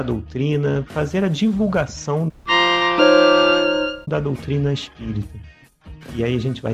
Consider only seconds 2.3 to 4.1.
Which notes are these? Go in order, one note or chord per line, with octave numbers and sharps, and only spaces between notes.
F3 A#5 C6 D6
D#4 C5 C#5 F6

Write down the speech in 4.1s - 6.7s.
da doutrina espírita. E aí a gente vai